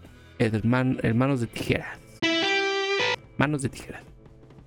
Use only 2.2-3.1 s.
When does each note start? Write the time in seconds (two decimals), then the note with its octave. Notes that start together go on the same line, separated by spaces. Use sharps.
2.23 E4
2.42 G4
3.00 A4 B4